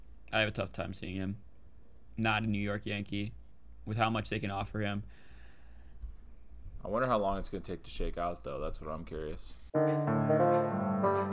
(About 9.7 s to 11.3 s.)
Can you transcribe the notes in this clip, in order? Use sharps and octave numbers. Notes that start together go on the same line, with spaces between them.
D3 D#3
A2
D#3
F3
G2
G2 G3